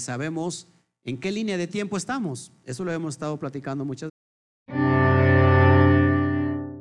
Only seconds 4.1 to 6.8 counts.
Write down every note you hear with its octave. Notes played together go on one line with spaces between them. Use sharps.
F#2 C3 D4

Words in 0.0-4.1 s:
sabemos en qué línea de tiempo estamos. Eso lo hemos estado platicando muchas